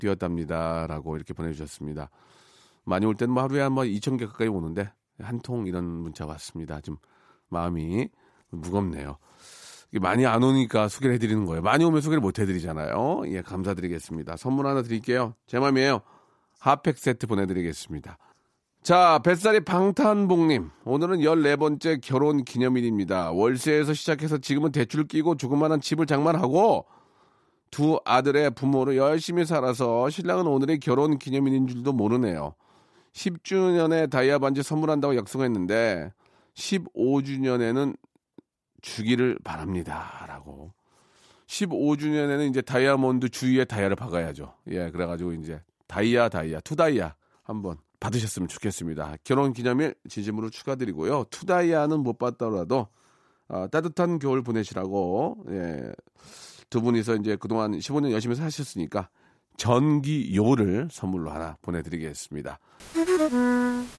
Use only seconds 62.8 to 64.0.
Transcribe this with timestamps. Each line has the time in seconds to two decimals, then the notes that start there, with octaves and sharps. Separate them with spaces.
62.95 E4
63.07 F#4
63.18 D#4
63.30 B3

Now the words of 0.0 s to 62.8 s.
되었답니다. 라고 이렇게 보내주셨습니다. 많이 올 때는 뭐 하루에 한번 2,000개 가까이 오는데 한통 이런 문자 왔습니다. 좀 마음이 무겁네요. 많이 안 오니까 소개를 해드리는 거예요. 많이 오면 소개를 못 해드리잖아요. 예, 감사드리겠습니다. 선물 하나 드릴게요. 제 맘이에요. 핫팩 세트 보내드리겠습니다. 자, 뱃살이 방탄복님. 오늘은 14번째 결혼 기념일입니다. 월세에서 시작해서 지금은 대출 끼고 조그마한 집을 장만하고 두 아들의 부모로 열심히 살아서 신랑은 오늘이 결혼 기념일인 줄도 모르네요. 10주년에 다이아 반지 선물한다고 약속했는데 15주년에는 주기를 바랍니다. 라고. 15주년에는 이제 다이아몬드 주위에 다이아를 박아야죠. 예, 그래가지고 이제 다이아, 다이아, 투다이아 한번 받으셨으면 좋겠습니다. 결혼 기념일 진심으로 축하드리고요. 투다이아는 못 받더라도 아, 따뜻한 겨울 보내시라고 예, 두 분이서 이제 그동안 15년 열심히 사셨으니까 전기요를 선물로 하나 보내드리겠습니다.